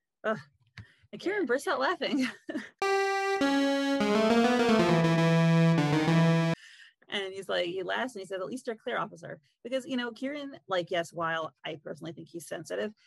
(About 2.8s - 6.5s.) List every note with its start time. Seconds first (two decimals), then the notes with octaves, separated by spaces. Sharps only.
2.82 G4
3.41 C#4
4.00 G#3
4.15 A3
4.30 A#3
4.44 B3
4.60 A#3
4.69 A3
4.79 F3
4.89 E3
5.04 E3
5.18 E3
5.78 D3
5.93 D#3
6.08 E3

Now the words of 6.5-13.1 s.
and he's like, he laughs and he says, At least you're clear, officer. Because, you know, Kieran, like, yes, while I personally think he's sensitive,